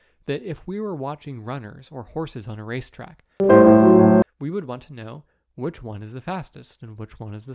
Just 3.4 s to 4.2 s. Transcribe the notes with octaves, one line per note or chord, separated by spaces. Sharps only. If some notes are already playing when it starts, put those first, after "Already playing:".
Already playing: G3
A2 C5
A2
F#3
A2